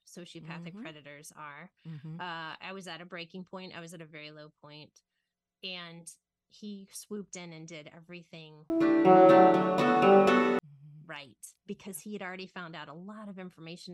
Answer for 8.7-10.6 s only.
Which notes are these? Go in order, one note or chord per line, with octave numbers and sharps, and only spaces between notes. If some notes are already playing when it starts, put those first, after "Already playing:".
Already playing: E4
A3 D4 G4
E3 F#3
A3 D4 G4
F#3
B3 F#4 A4
F#3 G3
B3 F#4 A4